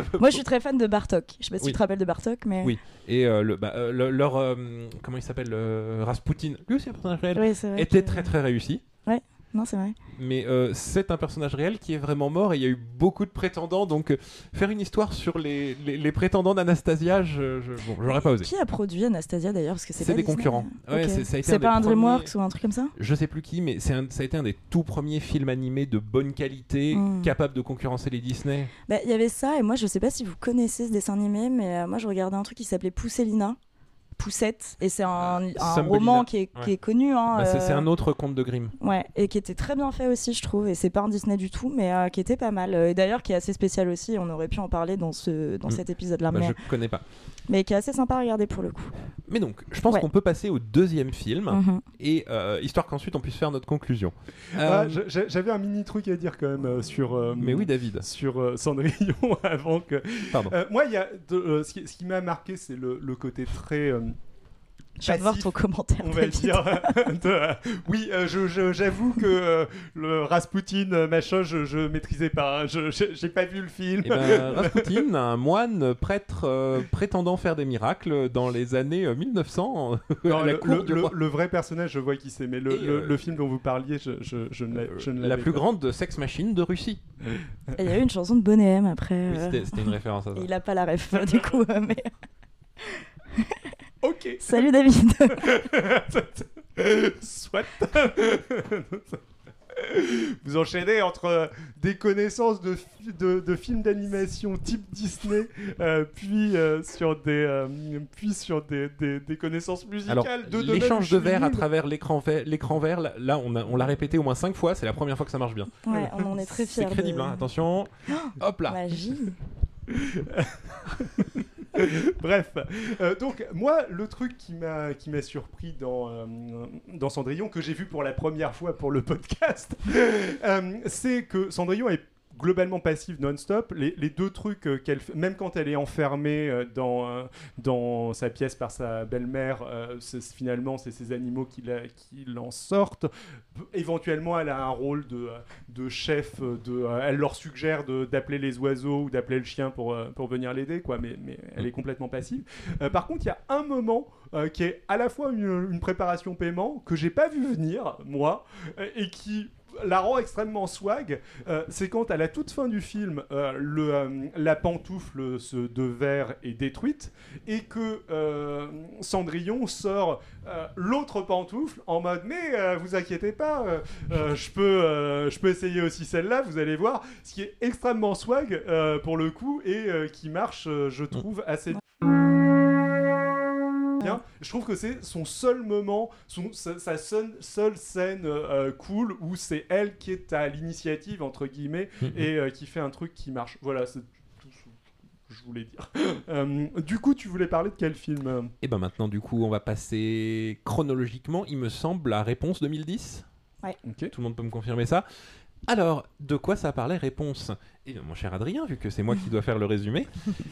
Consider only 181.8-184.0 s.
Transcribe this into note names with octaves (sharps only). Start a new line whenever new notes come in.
E3 C#4